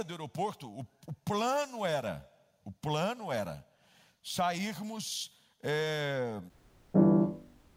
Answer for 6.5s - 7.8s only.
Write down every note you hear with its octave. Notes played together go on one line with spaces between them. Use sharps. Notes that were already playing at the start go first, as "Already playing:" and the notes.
G1 G2 E3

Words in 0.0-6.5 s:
do aeroporto, o, o plano era, o plano era sairmos é,